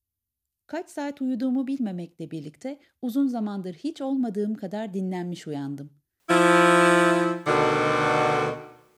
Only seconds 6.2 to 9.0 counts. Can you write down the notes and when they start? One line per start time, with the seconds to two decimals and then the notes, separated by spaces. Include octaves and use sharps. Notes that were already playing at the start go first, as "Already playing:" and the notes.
6.29 F3 E4
7.47 D2 B2 D3 D#3 F#4